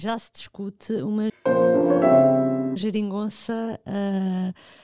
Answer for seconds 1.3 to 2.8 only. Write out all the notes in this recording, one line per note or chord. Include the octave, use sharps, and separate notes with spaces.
A#2 F3 A#3 C#4 C5
G2 F3 A#3 C#4
C#5
C#3 G3 C4 E5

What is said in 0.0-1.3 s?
já se discute uma